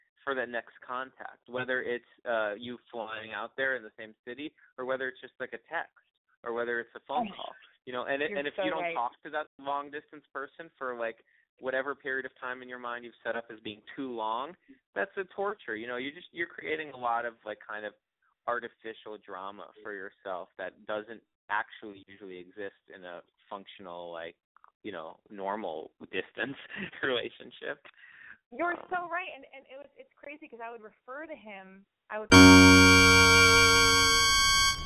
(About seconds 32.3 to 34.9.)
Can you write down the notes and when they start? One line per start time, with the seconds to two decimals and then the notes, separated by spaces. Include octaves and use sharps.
32.32 F#2 A#4 C#6 G6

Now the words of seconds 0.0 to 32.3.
for the next contact, whether it's uh you flying out there in the same city or whether it's just like a text or whether it's a phone Oh, call. You know, and it, and if so you don't right. talk to that long distance person for like whatever period of time in your mind you've set up as being too long, that's a torture. You know, you just you're creating a lot of like kind of artificial drama for yourself that doesn't actually usually exist in a functional like you know normal distance relationship You're Um, so right, and and it was it's crazy because I would refer to him, I would